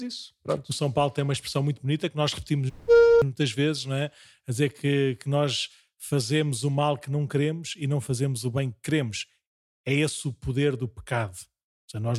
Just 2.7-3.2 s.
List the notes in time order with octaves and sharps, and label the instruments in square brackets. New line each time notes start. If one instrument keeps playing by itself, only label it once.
[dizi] A#4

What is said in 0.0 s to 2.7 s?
isso. Pronto. O São Paulo tem uma expressão muito bonita que nós repetimos